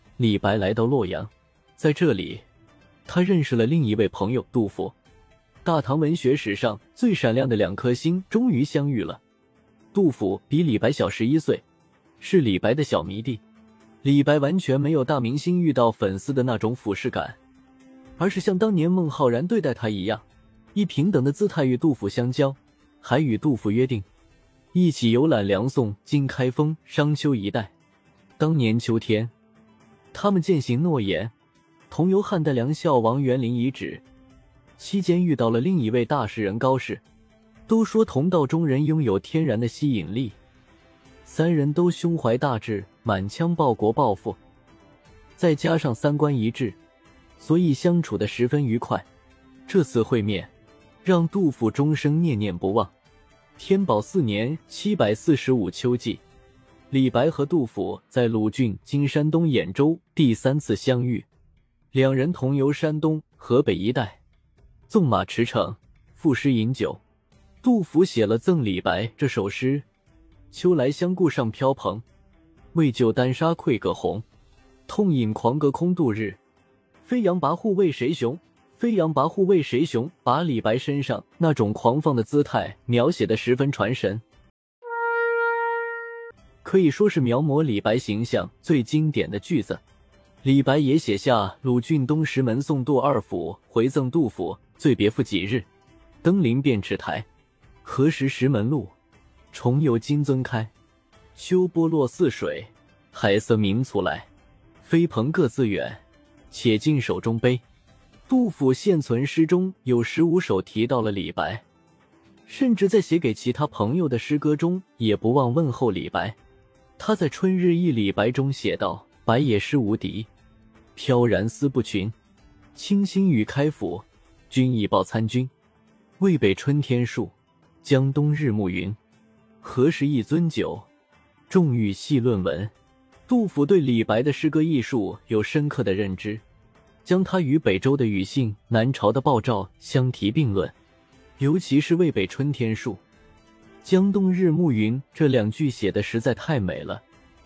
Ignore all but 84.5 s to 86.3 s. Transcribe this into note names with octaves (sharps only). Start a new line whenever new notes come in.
A#4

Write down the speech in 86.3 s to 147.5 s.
可以说是描摹李白形象最经典的句子。李白也写下“鲁郡东石门送杜二府，回赠杜甫。醉别复几日，登临便池台。何时石门路，重游金樽开。秋波落泗水，海色明簇来。飞蓬各自远，且尽手中杯。”杜甫现存诗中有十五首提到了李白，甚至在写给其他朋友的诗歌中也不忘问候李白。他在《春日忆李白》中写道：“白也诗无敌。”飘然思不群，清新与开府。君已报参军，渭北春天树，江东日暮云。何时一樽酒，重欲细论文。杜甫对李白的诗歌艺术有深刻的认知，将他与北周的庾信、南朝的鲍照相提并论。尤其是渭北春天树，江东日暮云这两句写的实在太美了，